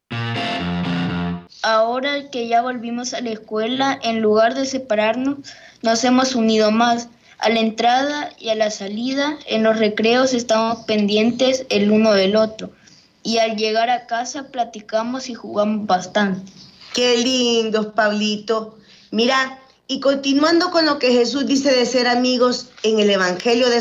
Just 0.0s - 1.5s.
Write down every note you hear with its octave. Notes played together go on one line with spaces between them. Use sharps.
A#2
A3 C4 F4
F2
D3 F3 C4
F2